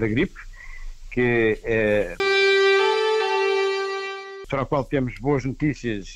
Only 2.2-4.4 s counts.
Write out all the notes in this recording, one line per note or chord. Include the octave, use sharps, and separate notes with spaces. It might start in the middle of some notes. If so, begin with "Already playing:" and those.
Already playing: G4
A4
G4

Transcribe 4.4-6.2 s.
para o qual temos boas notícias